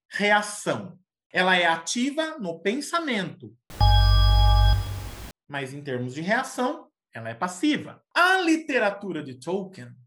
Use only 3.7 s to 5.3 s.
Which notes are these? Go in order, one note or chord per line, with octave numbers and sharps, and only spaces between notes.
G#1 G2 G#5